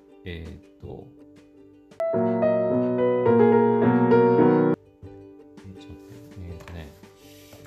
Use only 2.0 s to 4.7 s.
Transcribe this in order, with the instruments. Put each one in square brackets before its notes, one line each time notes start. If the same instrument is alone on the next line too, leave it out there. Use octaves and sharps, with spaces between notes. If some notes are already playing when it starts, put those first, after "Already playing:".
Already playing: [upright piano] E5
A#2 F#3 A#3
D#5
B2 F#3 B3
B4
A#2 A#3 A#4
G#4
A#4
B2 F#3 A#3
A#4
D#3 F#3 B3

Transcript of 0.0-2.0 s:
えー、っと。